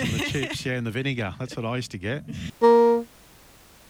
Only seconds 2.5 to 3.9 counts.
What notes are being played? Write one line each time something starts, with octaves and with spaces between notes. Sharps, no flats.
A#3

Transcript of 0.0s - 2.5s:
and the chips, yeah, and the vinegar. That's what I used to get.